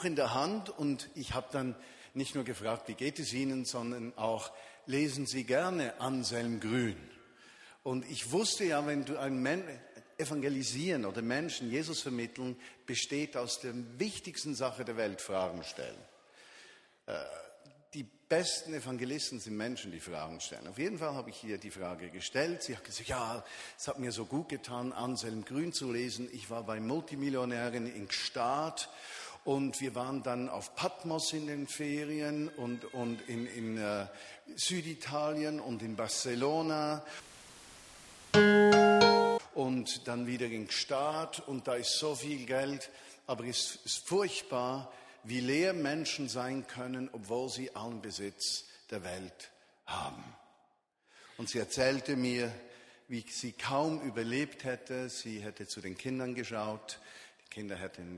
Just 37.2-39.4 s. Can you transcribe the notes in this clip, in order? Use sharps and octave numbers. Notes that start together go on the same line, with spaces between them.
G#3
F5
A#4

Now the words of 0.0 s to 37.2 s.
in der Hand und ich habe dann nicht nur gefragt, wie geht es Ihnen, sondern auch, lesen Sie gerne Anselm Grün. Und ich wusste ja, wenn du einen Men evangelisieren oder Menschen Jesus vermitteln, besteht aus der wichtigsten Sache der Welt Fragen stellen. Äh, die besten Evangelisten sind Menschen, die Fragen stellen. Auf jeden Fall habe ich ihr die Frage gestellt. Sie hat gesagt, ja, es hat mir so gut getan, Anselm Grün zu lesen. Ich war bei Multimillionären in Gstaad und wir waren dann auf Patmos in den Ferien und, und in, in äh, Süditalien und in Barcelona